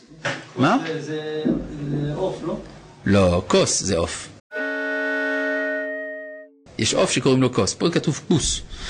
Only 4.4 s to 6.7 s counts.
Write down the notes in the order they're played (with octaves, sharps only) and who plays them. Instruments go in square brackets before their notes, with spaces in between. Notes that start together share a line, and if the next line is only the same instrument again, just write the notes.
[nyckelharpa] C#4 A4 [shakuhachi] D#5 [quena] F#6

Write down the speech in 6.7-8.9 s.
יש עוף שקוראים לו כוס, פה כתוב כוס.